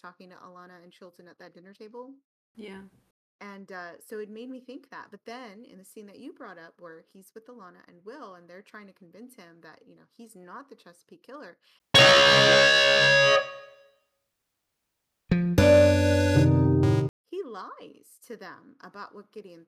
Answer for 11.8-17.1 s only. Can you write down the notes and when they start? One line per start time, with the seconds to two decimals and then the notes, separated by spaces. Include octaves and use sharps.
11.95 C#5 D#5
15.31 F3
15.58 F#2 B3 D4 B4 C#5 D5
16.35 C3 D#3 D#4
16.83 A2